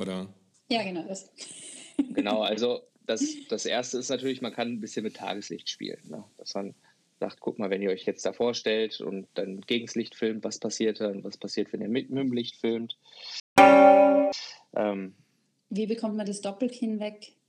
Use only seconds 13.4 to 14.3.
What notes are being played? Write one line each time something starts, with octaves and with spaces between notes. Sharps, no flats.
G3 C#4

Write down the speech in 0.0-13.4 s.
Oder? Ja, genau das. genau, also das, das Erste ist natürlich, man kann ein bisschen mit Tageslicht spielen. Ne? Dass man sagt, guck mal, wenn ihr euch jetzt da vorstellt und dann gegen das Licht filmt, was passiert dann, was passiert, wenn ihr mit, mit dem Licht filmt.